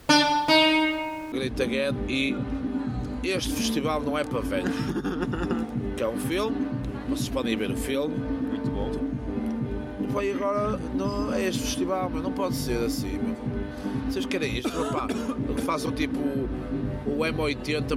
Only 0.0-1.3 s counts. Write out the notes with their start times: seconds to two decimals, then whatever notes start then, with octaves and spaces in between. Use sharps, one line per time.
0.09 D4
0.48 D#4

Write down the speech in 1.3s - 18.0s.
Great Again e este festival não é para velhos. que é um filme, vocês podem ver o filme. Muito bom. Vai agora não, é este festival, mas não pode ser assim, meu. Vocês querem isto, que façam tipo o M80